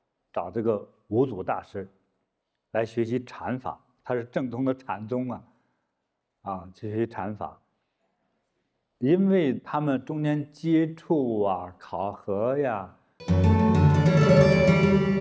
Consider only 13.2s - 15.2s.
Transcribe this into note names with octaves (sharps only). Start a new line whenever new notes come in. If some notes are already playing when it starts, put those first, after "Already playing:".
Already playing: B4
F#2
A3
F#2
D3
F#2 D5
G3 C#5
A4
C#3 D5
C#5
D2 D5
D2
G3
G3